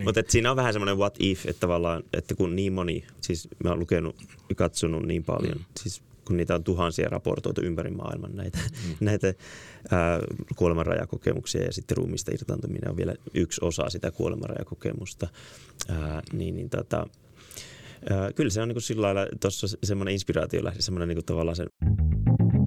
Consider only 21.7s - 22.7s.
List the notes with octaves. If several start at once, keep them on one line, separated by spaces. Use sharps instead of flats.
D#2 G#2
D#2
G#1
A#2 E3 C4
A2 F3 C#4
F2 C3 G3 G#3